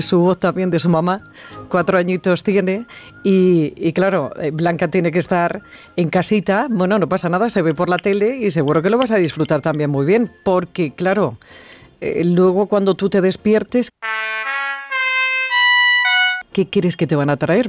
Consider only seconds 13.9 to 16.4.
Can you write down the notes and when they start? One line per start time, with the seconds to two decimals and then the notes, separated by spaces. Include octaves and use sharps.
14.03 A3
14.45 C#4
14.91 C5
15.51 B5
16.05 F#5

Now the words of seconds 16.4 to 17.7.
¿qué quieres que te van a traer,